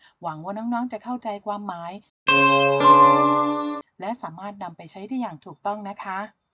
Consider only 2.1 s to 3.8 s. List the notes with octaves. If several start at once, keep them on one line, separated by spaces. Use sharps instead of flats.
C#3 C5
D4 B4 C6